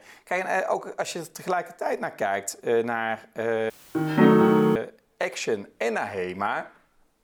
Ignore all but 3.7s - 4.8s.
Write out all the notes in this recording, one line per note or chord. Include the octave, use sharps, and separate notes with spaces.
D#3
F#3 A3 D#4
D#3